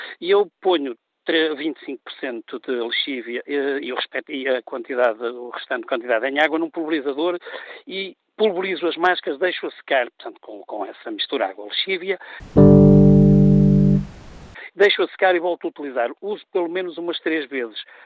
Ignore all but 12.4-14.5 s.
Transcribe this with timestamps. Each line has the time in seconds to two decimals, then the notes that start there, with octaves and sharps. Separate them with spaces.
12.56 G#1 D3 G3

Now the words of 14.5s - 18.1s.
deixo-a secar e volto a utilizar. Uso pelo menos umas três vezes.